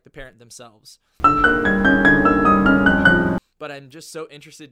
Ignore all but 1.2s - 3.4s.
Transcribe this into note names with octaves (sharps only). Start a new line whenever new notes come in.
D3 E6
A#3 F#6
G3 G#6
C#4 G6
D3 G#6
A#3 E6
G3 D#6
C#4 F6
F2 F#6
F3 F#6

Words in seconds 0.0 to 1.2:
the parent themselves